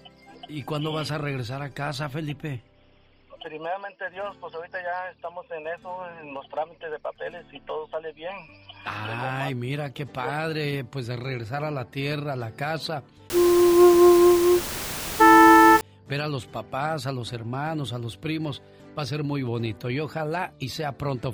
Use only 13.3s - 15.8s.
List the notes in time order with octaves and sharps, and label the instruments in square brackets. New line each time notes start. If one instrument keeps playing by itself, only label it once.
[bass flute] F4
[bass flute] E4 [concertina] A4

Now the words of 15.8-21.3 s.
ver a los papás, a los hermanos, a los primos, va a ser muy bonito y ojalá y sea pronto.